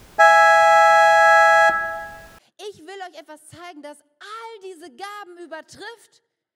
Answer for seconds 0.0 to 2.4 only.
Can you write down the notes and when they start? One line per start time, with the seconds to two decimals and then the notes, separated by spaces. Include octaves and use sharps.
0.19 E5 G#5